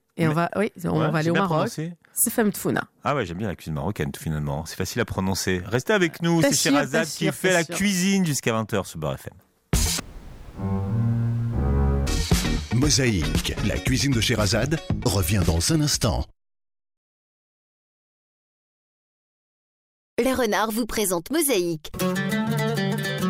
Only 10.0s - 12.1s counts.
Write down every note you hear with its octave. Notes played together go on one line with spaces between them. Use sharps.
G2
A#2
C#2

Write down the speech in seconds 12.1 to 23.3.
Mosaïque, la cuisine de Sherazade, revient dans un instant. Le renard vous présente Mosaïque.